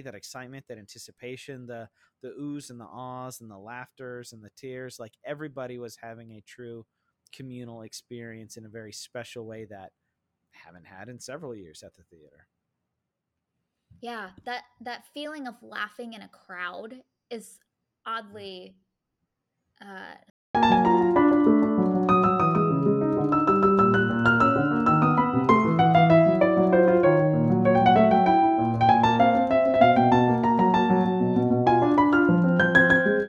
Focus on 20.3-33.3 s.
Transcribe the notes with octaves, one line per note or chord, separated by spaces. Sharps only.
A#3 G#5
A5
F#3 G#5
F4 A#5
F4
D4 B5
D4
A3
D4
F#3
F#3
F#3 D#6
F#3 E6
E3 D#6
G#3 D#6
C#3
G#3
D#4
D3
D#4 E6
G3 E6
G3 E6
A#2 E6
A#2 F#6
A#2
A#3 F6
C#4 E6
D3
A#3
D#3 E6
B3 D#6
B3 B5
C3
A3 C6
E3
E3 F#5
E3 F5
E4 E5
F#3
E4 D5
F#3
F4 C5
F4
D#3 C#5
D#3
A#2
F#3
A#2 C#5
G5
F#3
F#5
A3 E5
F#3 G5
E4 G5
E4
A#2
A#2
G5
A#2 G#5
A#3 A5
C4 F5
C4
C4 E5
C4
E5
B2 F5
B2 G5
B2 A5
A#3
A#3 A#5
F#3 A#5
A#3 A5
F#3
F#3
B2
B2
B2
F4 G#5
D4
D4 B5
F4 F6
F3
C4
F3 G6
C4 G#6
C4 G#6
G#3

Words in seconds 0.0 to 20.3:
that excitement, that anticipation, the the oohs and the ahs and the laughters and the tears. Like everybody was having a true communal experience in a very special way that I haven't had in several years at the theater. Yeah, that that feeling of laughing in a crowd is oddly uh